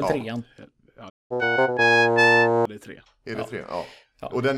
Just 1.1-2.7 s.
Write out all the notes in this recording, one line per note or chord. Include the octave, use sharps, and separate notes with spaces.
B2
A#2 F#5
C3
B2
A#2 G#5
A5